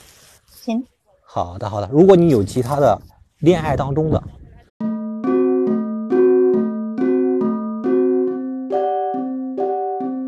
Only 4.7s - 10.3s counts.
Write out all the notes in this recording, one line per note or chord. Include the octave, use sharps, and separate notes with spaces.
A3
C4 F#4
A3
C4 F#4
A3
C4 F#4
A3
C4 F#4
C4
G4 D5 F#5
C4
G4 D5 F#5
C4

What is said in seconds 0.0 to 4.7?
行。好的，好的。如果你有其他的恋爱当中的，